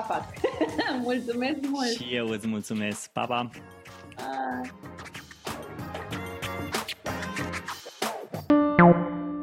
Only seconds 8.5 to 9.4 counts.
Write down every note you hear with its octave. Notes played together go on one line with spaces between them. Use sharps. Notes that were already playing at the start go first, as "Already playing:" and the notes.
Already playing: D4
F3